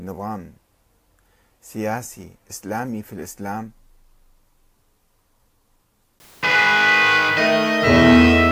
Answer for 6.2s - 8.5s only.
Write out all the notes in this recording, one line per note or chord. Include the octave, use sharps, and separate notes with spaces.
D#3 G#4 B4
D#3 A3 D#5
E2 A2 D#3 A3 E5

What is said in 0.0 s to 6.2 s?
نظام سياسي إسلامي في الإسلام.